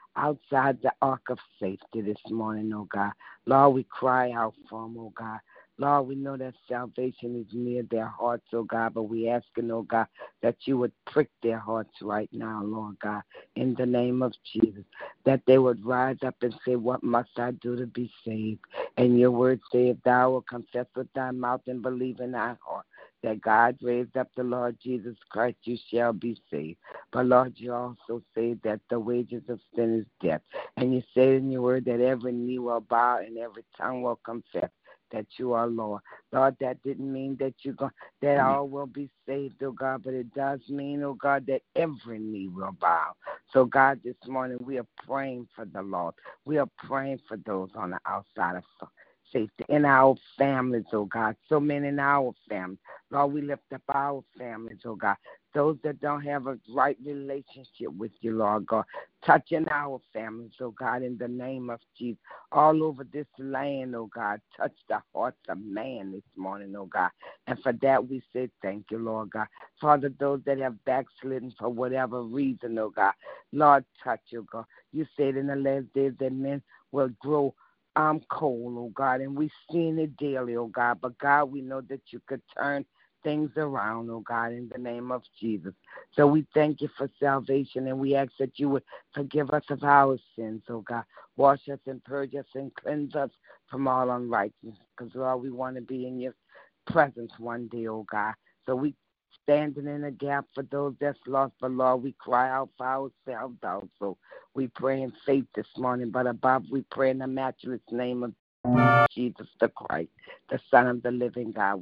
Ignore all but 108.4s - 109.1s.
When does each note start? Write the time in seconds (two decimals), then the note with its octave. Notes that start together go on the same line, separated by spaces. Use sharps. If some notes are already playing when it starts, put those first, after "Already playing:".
108.64 B2
108.74 C3 F4 A4 D5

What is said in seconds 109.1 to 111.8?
Jesus the Christ, the Son of the living God.